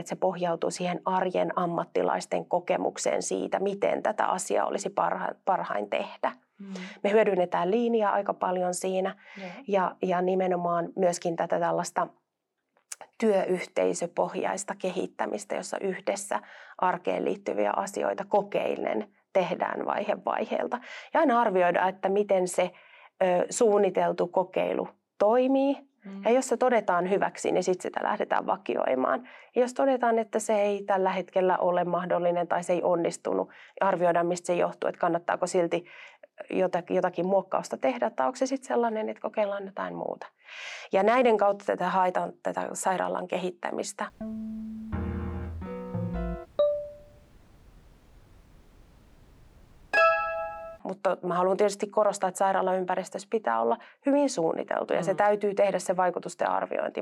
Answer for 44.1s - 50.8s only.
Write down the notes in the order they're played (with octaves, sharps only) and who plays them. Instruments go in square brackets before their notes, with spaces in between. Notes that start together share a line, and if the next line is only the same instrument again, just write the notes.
[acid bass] A3
[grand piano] B1 G2 A#2 [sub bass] E2
[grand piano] F#3 B3
[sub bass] A2 [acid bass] F3
[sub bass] A1 [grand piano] F4 B4 E5
[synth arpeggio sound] D5
[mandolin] E5 G#5